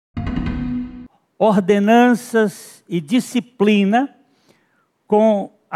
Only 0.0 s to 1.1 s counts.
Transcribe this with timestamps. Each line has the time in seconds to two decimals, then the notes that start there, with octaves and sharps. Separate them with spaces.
0.17 A#3
0.26 B3
0.36 D#4
0.46 B3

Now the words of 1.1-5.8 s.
ordenanças e disciplina com